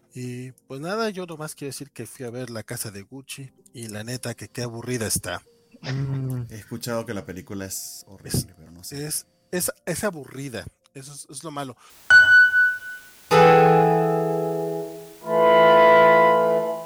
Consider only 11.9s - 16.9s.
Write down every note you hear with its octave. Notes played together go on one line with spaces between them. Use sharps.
F#6
E3 G#4 A4 E5 F#5 G5
E3 A3 F4 B5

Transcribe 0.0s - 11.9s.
Y pues nada, yo nomás quiero decir que fui a ver la casa de Gucci y la neta que qué aburrida está. Mm, He escuchado que la película es horrible, pero no sé. Es, es, es aburrida. Eso es, es lo malo.